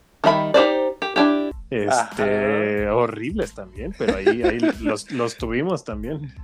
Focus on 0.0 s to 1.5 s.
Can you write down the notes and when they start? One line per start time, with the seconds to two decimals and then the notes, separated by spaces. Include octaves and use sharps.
0.24 D#3 G3 E5 B5
0.54 D#4 G4 C5 D5
1.02 G4
1.16 D4 E4 G4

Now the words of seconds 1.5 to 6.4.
Este, horribles también, pero ahí, ahí los, los, tuvimos también.